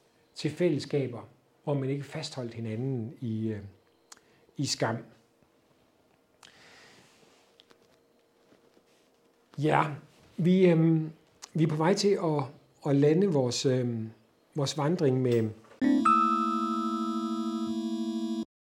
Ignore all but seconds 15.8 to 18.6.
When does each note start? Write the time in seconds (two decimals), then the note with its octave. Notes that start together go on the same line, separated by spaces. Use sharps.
15.82 A3 A#3 C4 D4 E4
16.05 D#6 E6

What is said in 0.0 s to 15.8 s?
til fællesskaber, hvor man ikke fastholdt hinanden i, øh, i skam. Ja, vi, øh, vi er på vej til at, at lande vores, øh, vores vandring med,